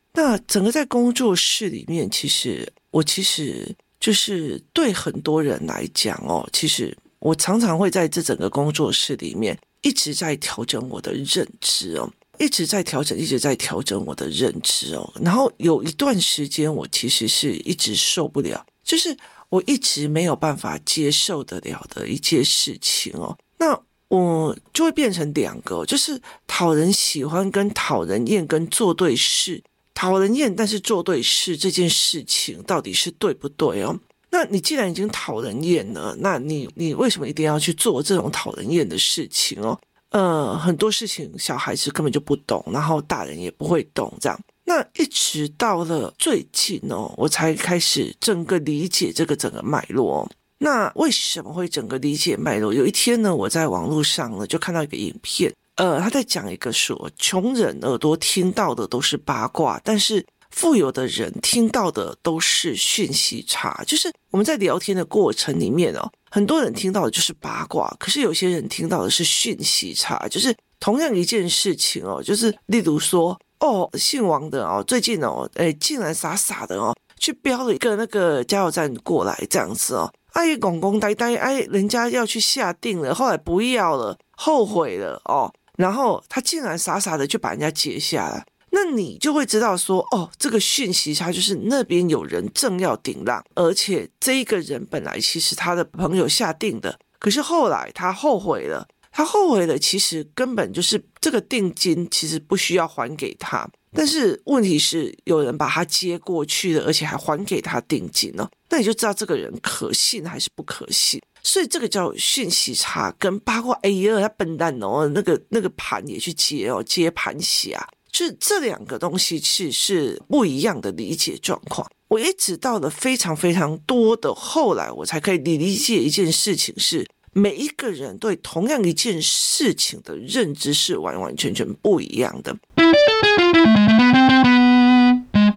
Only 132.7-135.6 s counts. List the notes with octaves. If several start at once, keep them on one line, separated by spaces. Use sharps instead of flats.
E4
D5
A4
G#4
F4
E4
A3
G#3
A3
B3
C4
C4
B3
G#3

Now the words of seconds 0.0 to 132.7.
那整个在工作室里面，其实我其实就是对很多人来讲哦，其实我常常会在这整个工作室里面一直在调整我的认知哦。一直在调整，一直在调整我的认知哦。然后有一段时间，我其实是一直受不了，就是我一直没有办法接受得了的一件事情哦。那我就会变成两个，就是讨人喜欢跟讨人厌跟做对事。讨人厌但是做对事这件事情到底是对不对哦？那你既然已经讨人厌了，那你你为什么一定要去做这种讨人厌的事情哦？呃，很多事情小孩子根本就不懂，然后大人也不会懂，这样。那一直到了最近哦，我才开始整个理解这个整个脉络。那为什么会整个理解脉络？有一天呢，我在网络上呢就看到一个影片，呃，他在讲一个说，穷人耳朵听到的都是八卦，但是。富有的人听到的都是讯息差，就是我们在聊天的过程里面哦，很多人听到的就是八卦，可是有些人听到的是讯息差，就是同样一件事情哦， 就是例如说哦，姓王的哦，最近哦，哎，竟然傻傻的哦，去标了一个那个加油站过来这样子哦，哎，公公呆呆，哎，人家要去下定了，后来不要了，后悔了哦，然后他竟然傻傻的就把人家截下来。那你就会知道说，哦，这个讯息差就是那边有人正要顶浪，而且这一个人本来其实他的朋友下定的，可是后来他后悔了，他后悔了，其实根本就是这个定金其实不需要还给他，但是问题是有人把他接过去了，而且还还给他定金呢，那你就知道这个人可信还是不可信，所以这个叫讯息差跟八卦，哎呀，他笨蛋哦，那个那个盘也去接哦，接盘侠。是这两个东西其实是不一样的理解状况。我一直到了非常非常多的后来，我才可以理理解一件事情是：每一个人对同样一件事情的认知是完完全全不一样的。